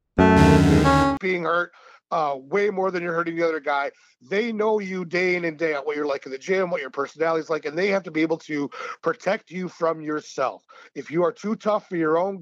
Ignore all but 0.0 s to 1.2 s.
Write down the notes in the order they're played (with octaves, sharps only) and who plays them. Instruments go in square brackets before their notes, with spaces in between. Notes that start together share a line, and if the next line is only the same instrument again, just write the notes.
[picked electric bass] F#2 [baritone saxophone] A3
[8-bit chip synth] D#2 D3 D#3
[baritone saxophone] G#2
C#4